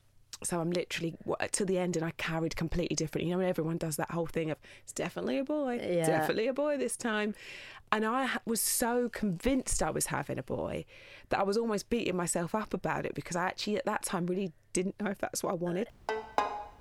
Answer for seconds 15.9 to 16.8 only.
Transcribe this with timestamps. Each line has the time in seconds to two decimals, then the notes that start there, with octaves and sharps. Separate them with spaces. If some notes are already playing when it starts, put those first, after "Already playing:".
16.09 A3
16.38 G#3